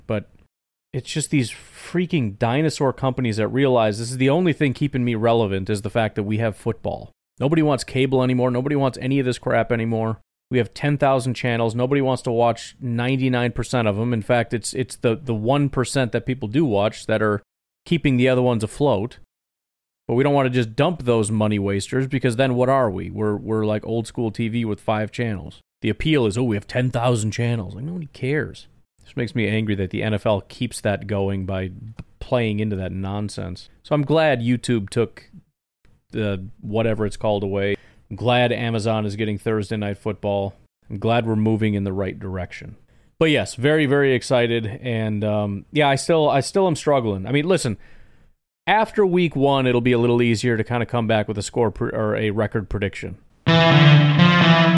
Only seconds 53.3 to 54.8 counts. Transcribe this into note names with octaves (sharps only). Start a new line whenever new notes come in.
E3
D3
F3
E3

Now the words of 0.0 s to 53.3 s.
But it's just these freaking dinosaur companies that realize this is the only thing keeping me relevant is the fact that we have football. Nobody wants cable anymore. Nobody wants any of this crap anymore. We have 10,000 channels. Nobody wants to watch 99% of them. In fact, it's it's the the 1% that people do watch that are keeping the other ones afloat. But we don't want to just dump those money wasters because then what are we? We're we're like old school TV with 5 channels. The appeal is, oh, we have 10,000 channels. Like nobody cares. This makes me angry that the NFL keeps that going by playing into that nonsense. So I'm glad YouTube took the whatever it's called away. I'm glad Amazon is getting Thursday night football. I'm glad we're moving in the right direction. But yes, very very excited, and um, yeah, I still I still am struggling. I mean, listen, after week one, it'll be a little easier to kind of come back with a score or a record prediction.